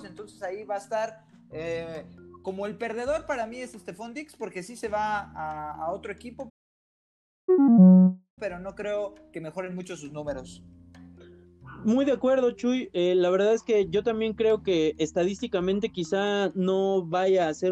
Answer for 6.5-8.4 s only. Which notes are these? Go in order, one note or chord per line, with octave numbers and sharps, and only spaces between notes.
F#4
C#4
A#3
F#3